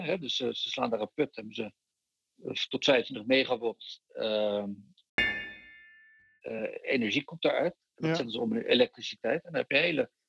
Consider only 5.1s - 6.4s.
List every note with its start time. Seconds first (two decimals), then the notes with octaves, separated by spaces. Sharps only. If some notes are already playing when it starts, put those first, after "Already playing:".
5.18 A6 C7 C#7 D#7 F7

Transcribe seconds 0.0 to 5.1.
Hè, dus ze slaan daar een put, hebben ze tot 25 megawatt ehm,